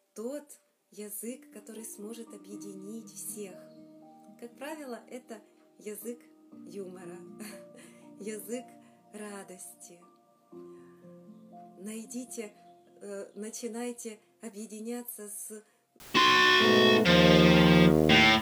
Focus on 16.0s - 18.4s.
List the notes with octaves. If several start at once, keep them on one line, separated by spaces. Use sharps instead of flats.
F#4 C6
G#2 B2 A3
D#2 F3
A2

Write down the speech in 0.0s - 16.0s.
тот язык, который сможет объединить всех– как правило, это язык юмора, язык радости. Найдите, э, начинайте объединяться с